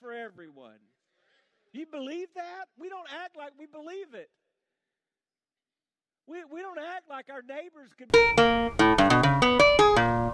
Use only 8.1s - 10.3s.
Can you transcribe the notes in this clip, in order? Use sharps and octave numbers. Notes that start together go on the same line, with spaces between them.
A#4
A#3
A2
G2
B2
C#3
B3
D5
G#4
A#2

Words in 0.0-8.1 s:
for everyone. You believe that? We don't act like we believe it. We, we don't act like our neighbors could